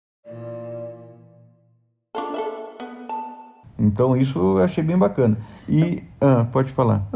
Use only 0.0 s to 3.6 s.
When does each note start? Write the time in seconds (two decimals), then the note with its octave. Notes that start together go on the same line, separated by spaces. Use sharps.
0.25 A#2 E3 D5
2.15 D4 F4 A4
2.34 A4 B4 E5
2.80 B3
3.09 A5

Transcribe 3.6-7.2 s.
Então, isso eu achei bem bacana. E, ah, pode falar.